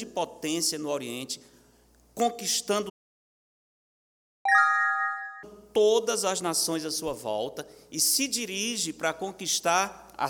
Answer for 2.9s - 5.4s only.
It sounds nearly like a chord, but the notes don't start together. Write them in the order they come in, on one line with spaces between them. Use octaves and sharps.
G5 A#6 G#6 D#6 F6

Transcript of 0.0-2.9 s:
potência no Oriente, conquistando